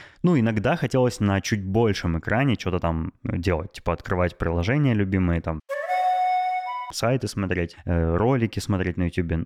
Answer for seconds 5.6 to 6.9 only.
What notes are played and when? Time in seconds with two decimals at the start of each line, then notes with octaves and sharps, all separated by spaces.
5.69 C#5
5.74 D5
5.83 E5
5.87 F#5
6.66 B5